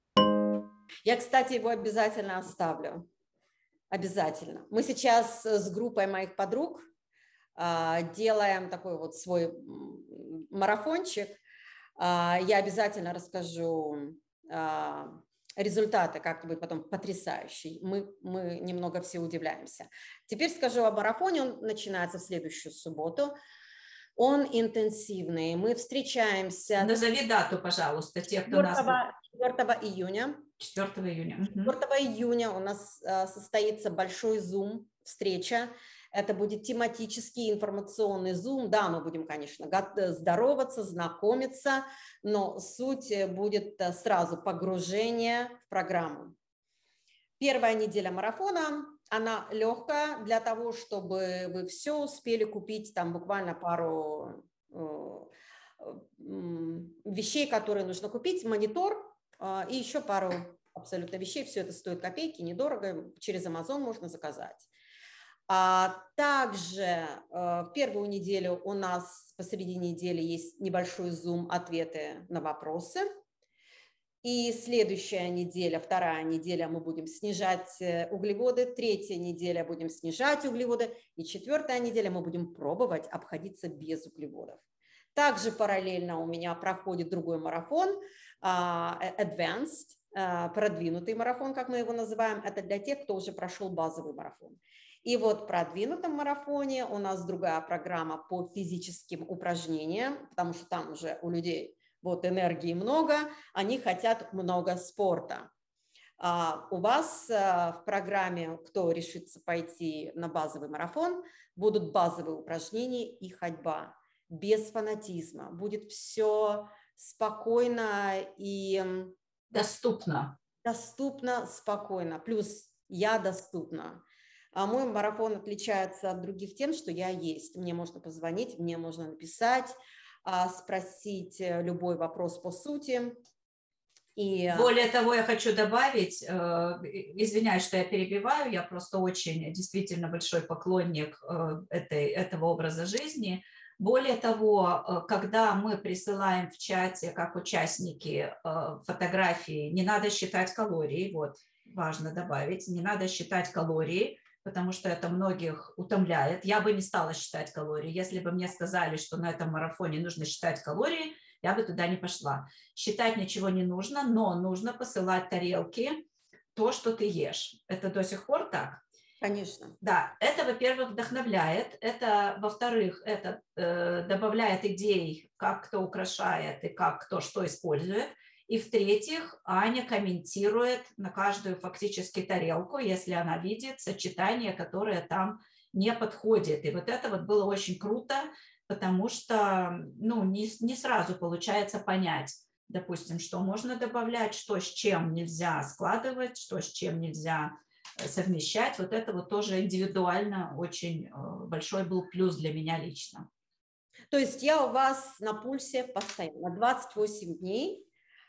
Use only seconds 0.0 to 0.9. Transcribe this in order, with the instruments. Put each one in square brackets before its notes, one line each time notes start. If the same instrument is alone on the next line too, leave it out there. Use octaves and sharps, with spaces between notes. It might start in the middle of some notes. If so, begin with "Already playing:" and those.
[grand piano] G#3 D#4 C5 D#5 [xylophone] C6